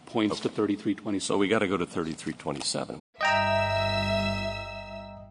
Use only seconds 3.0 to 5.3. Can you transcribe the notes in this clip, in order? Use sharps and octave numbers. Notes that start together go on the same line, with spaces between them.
G1 D#5 E5 G5 A#5 E6